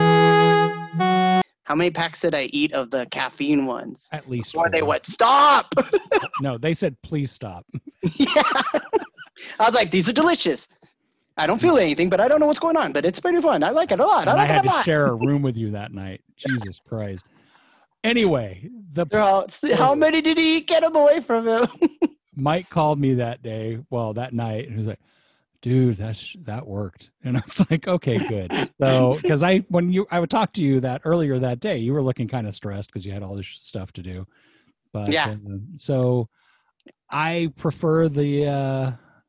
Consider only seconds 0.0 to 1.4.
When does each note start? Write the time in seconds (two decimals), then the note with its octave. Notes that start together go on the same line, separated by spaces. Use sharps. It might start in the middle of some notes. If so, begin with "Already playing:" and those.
Already playing: E3 G#4
0.93 E3
1.00 F#3 F#4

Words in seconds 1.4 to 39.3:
how many packs did I eat of the caffeine ones? At least Before they went, stop! No, they said please stop. yeah. I was like, these are delicious. I don't feel anything, but I don't know what's going on. But it's pretty fun. I like it a lot. And I I had it a to lot. share a room with you that night. Jesus Christ. Anyway, the all- how many did he? Get them away from him. Mike called me that day, well, that night, and he was like, dude, that's that worked. And I was like, okay, good. So, because I, when you, I would talk to you that earlier that day, you were looking kind of stressed because you had all this stuff to do. But Yeah. uh, so I prefer the, uh,